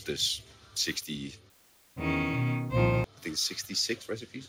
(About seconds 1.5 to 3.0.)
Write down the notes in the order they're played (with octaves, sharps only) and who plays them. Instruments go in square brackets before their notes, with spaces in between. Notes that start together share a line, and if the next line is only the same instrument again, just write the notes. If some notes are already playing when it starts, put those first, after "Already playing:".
[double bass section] E2 [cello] D#3 C#4
[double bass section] B2
[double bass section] C2 A#2 F3 [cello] D#3 C5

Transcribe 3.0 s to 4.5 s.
I think sixty-six recipes,